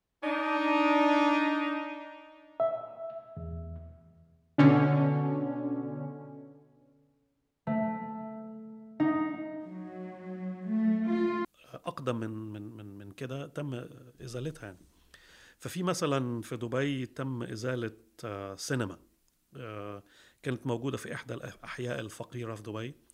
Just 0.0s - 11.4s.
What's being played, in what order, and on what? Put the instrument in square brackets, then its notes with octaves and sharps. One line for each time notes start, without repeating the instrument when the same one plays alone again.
[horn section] D4 D#4
[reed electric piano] E5
E2
[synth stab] B2 D3 C#4
[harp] A3
D#4
[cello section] F#3
A3
F4